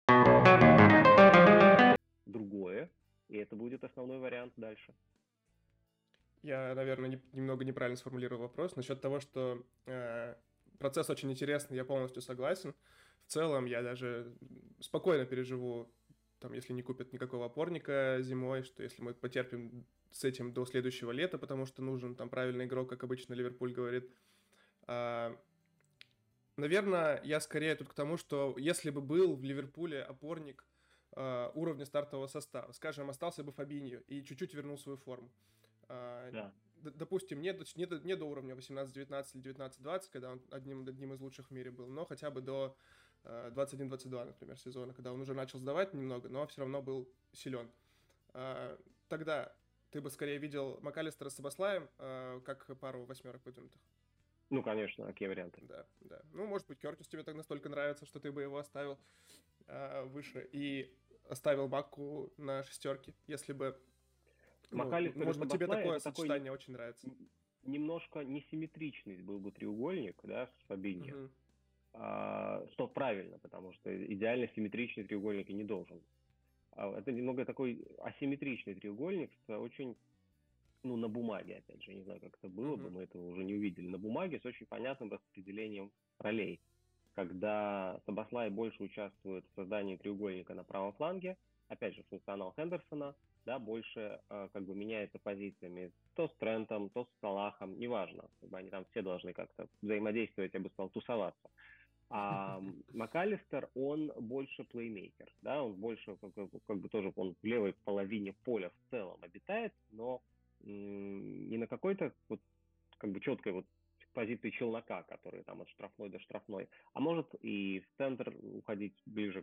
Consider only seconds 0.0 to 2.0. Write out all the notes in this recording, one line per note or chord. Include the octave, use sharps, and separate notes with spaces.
B2
B1
F#3
D#2
G#2
D#4
C5
G3
F3
G#3
G3
B3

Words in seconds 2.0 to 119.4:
другое. И это будет основной вариант дальше. Я, наверное, не, немного неправильно сформулировал вопрос. Насчет того, что э, процесс очень интересный, я полностью согласен. В целом, я даже спокойно переживу там, если не купят никакого опорника зимой, что если мы потерпим с этим до следующего лета, потому что нужен там правильный игрок, как обычно Ливерпуль говорит. А, наверное, я скорее тут к тому, что если бы был в Ливерпуле опорник а, уровня стартового состава, скажем, остался бы Фабиньо и чуть-чуть вернул свою форму. А, да. Допустим, не до, не, до, не до уровня 18-19 или 19-20, когда он одним, одним из лучших в мире был, но хотя бы до 21-22, например, сезона, когда он уже начал сдавать немного, но все равно был силен. А, тогда ты бы скорее видел МакАлистера с Сабаслаем а, как пару восьмерок выдвинутых. Ну, конечно, какие варианты. Да, да. Ну, может быть, Кертис тебе так настолько нравится, что ты бы его оставил а, выше и оставил Баку на шестерке, если бы... Ну, может быть, тебе такое сочетание такой... очень нравится. Немножко несимметричный был бы треугольник, да, с Фабини. Угу что правильно, потому что идеально симметричный треугольник и не должен. А это немного такой асимметричный треугольник с очень, ну, на бумаге, опять же, не знаю, как это было бы, мы этого уже не увидели, на бумаге с очень понятным распределением ролей. Когда Сабаслай больше участвует в создании треугольника на правом фланге, опять же, функционал Хендерсона, да, больше э, как бы меняется позициями то с Трентом, то с Салахом, неважно, как бы они там все должны как-то взаимодействовать, я бы сказал, тусоваться. А МакАлистер, он больше плеймейкер, да, он больше, как, как бы тоже, он в левой половине поля в целом обитает, но не на какой-то вот как бы четкой вот позиции челнока, который там от штрафной до штрафной, а может и в центр уходить ближе